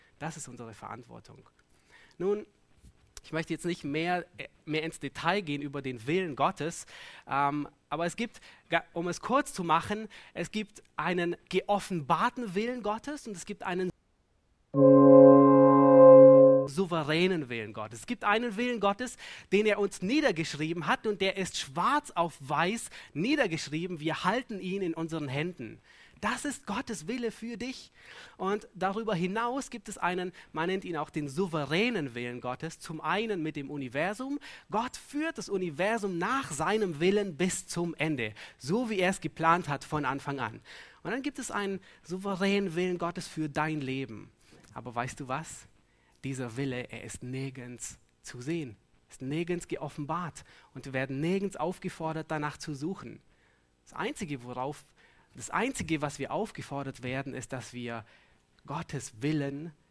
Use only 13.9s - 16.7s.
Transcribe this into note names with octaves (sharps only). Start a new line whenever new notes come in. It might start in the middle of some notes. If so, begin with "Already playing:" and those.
C#3 C5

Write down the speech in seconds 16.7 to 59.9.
souveränen Willen Gottes. Es gibt einen Willen Gottes, den er uns niedergeschrieben hat und der ist schwarz auf weiß niedergeschrieben. Wir halten ihn in unseren Händen. Das ist Gottes Wille für dich. Und darüber hinaus gibt es einen, man nennt ihn auch den souveränen Willen Gottes. Zum einen mit dem Universum. Gott führt das Universum nach seinem Willen bis zum Ende, so wie er es geplant hat von Anfang an. Und dann gibt es einen souveränen Willen Gottes für dein Leben. Aber weißt du was? Dieser Wille, er ist nirgends zu sehen, ist nirgends geoffenbart und wir werden nirgends aufgefordert, danach zu suchen. Das Einzige, worauf das Einzige, was wir aufgefordert werden, ist, dass wir Gottes Willen,